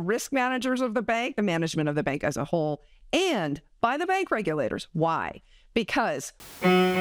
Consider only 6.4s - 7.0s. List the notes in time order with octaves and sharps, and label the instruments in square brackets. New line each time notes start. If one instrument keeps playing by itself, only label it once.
[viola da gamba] F#3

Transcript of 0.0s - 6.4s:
risk managers of the bank, the management of the bank as a whole, and by the bank regulators. Why? Because